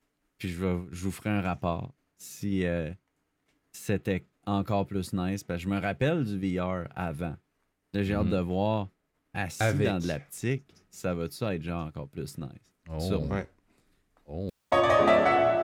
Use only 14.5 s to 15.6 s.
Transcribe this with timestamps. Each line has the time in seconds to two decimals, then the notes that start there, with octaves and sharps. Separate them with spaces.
14.72 A#2 C#5 D#5
14.84 D5
14.89 C#5 D#5
14.99 F3 G#3 B3
15.08 D5 E5
15.25 A#2 E5 F#5